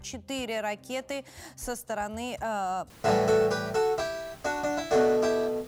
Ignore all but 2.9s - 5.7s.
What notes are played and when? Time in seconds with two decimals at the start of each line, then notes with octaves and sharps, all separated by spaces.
3.04 A2 E3 G3 F#4 A4
3.28 F#4 A4
3.51 G4 B4
3.74 F#4 A4
3.98 E4 G4
4.45 D4 F#4
4.64 D4
4.77 E4
4.91 B2 A3 D4 F#4
5.22 E4 G4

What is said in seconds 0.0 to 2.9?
4 ракеты со стороны э,